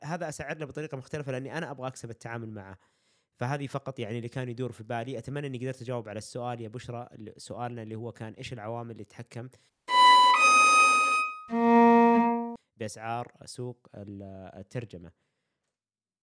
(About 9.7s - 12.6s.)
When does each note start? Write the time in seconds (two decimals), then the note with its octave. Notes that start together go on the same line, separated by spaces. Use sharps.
9.92 B5
10.38 D#6
11.54 A#3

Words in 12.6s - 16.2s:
بأسعار سوق ال- الترجمة؟